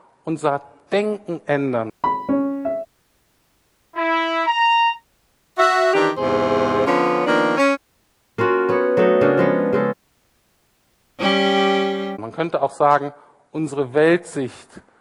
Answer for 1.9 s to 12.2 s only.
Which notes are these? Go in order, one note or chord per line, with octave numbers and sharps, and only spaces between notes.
B5
C#4
E5
E4
A#5
F#4 E5
D#3 E3 D4 G4
E2 G#2 C3 G#4 C5
D3 F3 B3 C#4
D#3 F3 A#3 B3 D4
C#4
A#3 C#4 F4 F#4
B3 C#5
F#3 A3 D4 D#4
C#3 A#3 C#4 D4
F3 G#3 B3
C#3 G#3 A4
G3 C#4 G4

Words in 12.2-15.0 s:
Man könnte auch sagen, unsere Weltsicht